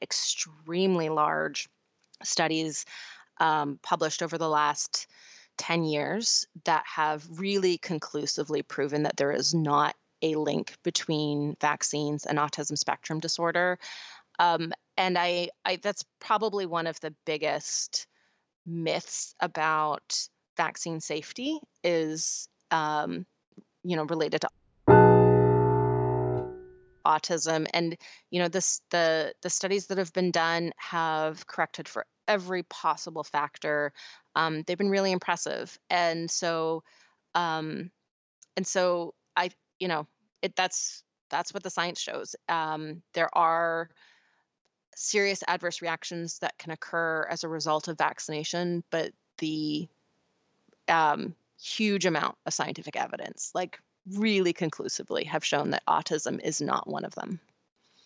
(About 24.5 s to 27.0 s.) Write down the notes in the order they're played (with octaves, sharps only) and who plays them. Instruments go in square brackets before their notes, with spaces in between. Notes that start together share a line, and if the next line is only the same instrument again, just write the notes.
[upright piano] B1 G#4 A5 F#6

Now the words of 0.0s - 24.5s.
extremely large studies um, published over the last 10 years that have really conclusively proven that there is not a link between vaccines and autism spectrum disorder. Um, and I, I, that's probably one of the biggest myths about vaccine safety is um, you know related to